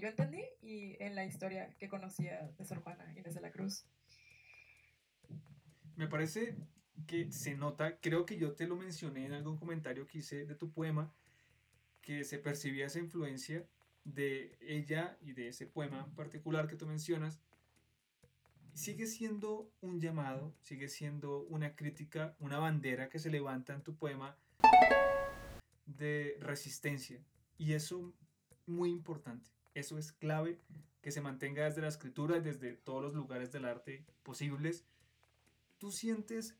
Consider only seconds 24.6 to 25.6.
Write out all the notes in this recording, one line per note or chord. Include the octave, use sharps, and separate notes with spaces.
A5
F#5
E5
C#5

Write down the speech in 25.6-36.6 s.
de resistencia. Y eso muy importante. Eso es clave que se mantenga desde la escritura y desde todos los lugares del arte posibles. ¿Tú sientes